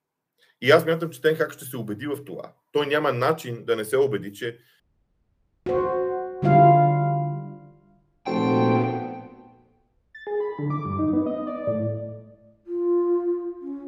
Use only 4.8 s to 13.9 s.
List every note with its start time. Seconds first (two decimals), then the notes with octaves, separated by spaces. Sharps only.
5.66 F#4 C5
6.42 D3 G3 E4 F4 F5
8.27 F1 A#2 B3 F#4 A4 C5 G5
10.15 A6
10.27 G#4
10.40 B5
10.59 D3
10.70 D6
10.86 G2
10.99 D#4
11.13 B3
11.26 D#5
11.47 D5
11.67 A2
12.67 F4
13.62 C#4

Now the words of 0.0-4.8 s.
И аз мятам, че Тенхак ще се убеди в това. Той няма начин да не се убеди, че